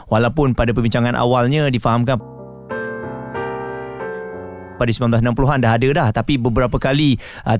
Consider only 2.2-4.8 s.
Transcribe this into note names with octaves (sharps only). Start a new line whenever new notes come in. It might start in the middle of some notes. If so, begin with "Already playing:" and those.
Already playing: C2 C3 A#3
G3
A#2 A4 C5
C2
C2 G4 A#4
G3
F#3 A4 C5
F#2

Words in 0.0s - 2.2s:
Walaupun pada perbincangan awalnya difahamkan